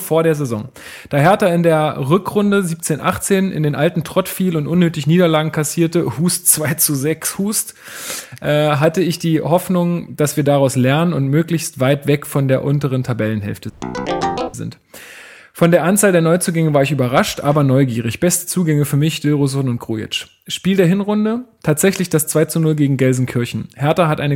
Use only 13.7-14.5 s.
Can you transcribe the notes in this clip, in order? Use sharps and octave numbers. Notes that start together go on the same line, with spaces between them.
B1
C2 B4
D3 F3 G4
G#1 F2 G4 G5 A#5
B3 C4 E4